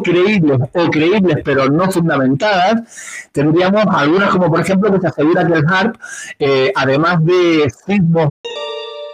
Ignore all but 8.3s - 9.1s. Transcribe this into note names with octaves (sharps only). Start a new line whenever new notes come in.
A#4
A4
D5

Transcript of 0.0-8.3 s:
creíbles o creíbles pero no fundamentadas, tendríamos algunas como por ejemplo que se asegura que el HARP, eh, además de sismos,